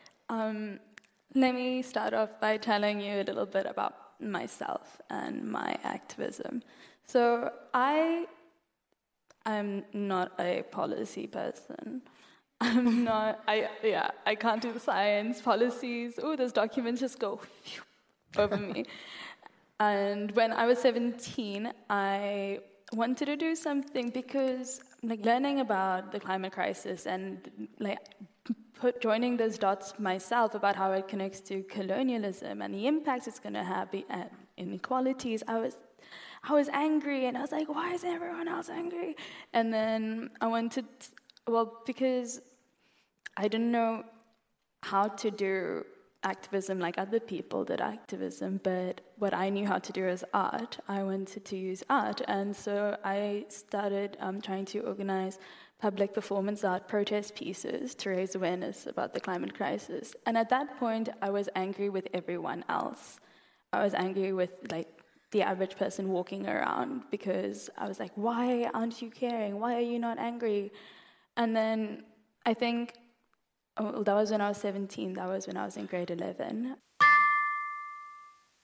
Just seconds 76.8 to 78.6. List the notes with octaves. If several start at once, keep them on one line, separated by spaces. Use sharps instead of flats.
D6 A6 C7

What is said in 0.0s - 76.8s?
um, let me start off by telling you a little bit about myself and my activism. So I am not a policy person. I'm not, I, yeah, I can't do the science, policies. Oh, those documents just go over me. And when I was 17, I wanted to do something because, like, learning about the climate crisis and, like, put, joining those dots myself about how it connects to colonialism and the impacts it's going to have and uh, inequalities, I was I was angry and I was like, why is everyone else angry? And then I wanted, well, because I didn't know how to do activism like other people did activism, but what I knew how to do is art. I wanted to use art, and so I started um, trying to organize public performance art protest pieces to raise awareness about the climate crisis. And at that point, I was angry with everyone else. I was angry with like the average person walking around because I was like, why aren't you caring? Why are you not angry? And then I think Oh, that was when I was 17. That was when I was in grade 11.